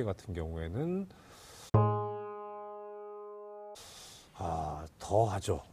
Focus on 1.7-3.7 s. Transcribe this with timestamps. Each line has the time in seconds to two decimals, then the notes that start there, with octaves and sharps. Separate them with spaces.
1.74 A2 G#3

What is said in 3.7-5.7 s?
아, 더 하죠.